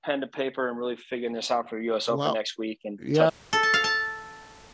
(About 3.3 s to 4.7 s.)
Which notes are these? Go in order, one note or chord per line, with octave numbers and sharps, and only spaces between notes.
A4
A5
F5
A5